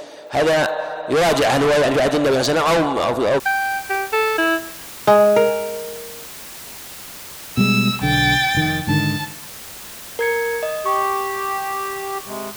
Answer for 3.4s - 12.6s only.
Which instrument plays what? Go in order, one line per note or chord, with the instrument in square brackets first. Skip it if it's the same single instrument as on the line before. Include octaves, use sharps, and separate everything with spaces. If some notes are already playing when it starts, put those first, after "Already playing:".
[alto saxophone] G5
G4
A4
E4
[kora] G#3
A#4
[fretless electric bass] B2 G3 G#3 [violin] E6
[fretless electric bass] B1 D3 [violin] G5 A6
[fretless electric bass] F1 D#3
[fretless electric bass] G#2 D3 D#3 [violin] A5
[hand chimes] A#4 G#6 C#7
D#5
[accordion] G4 [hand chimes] C#6
[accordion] C3 G#3